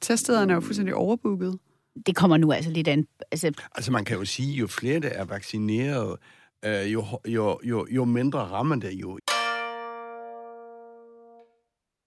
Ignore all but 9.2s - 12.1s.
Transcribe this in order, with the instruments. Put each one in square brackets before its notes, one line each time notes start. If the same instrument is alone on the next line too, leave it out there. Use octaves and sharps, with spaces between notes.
[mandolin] A#3 D5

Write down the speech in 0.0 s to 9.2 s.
Testederne er jo fuldstændig overbooket. Det kommer nu altså lidt an. Altså, altså man kan jo sige, jo flere der er vaccineret, øh, jo, jo, jo, jo mindre rammer det jo.